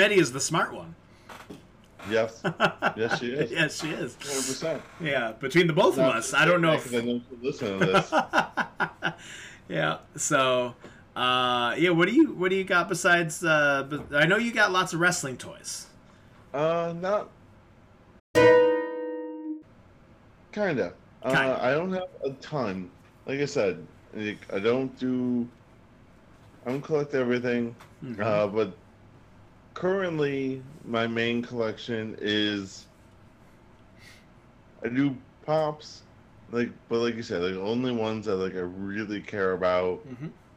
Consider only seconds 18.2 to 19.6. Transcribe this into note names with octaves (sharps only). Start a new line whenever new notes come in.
D#4 B4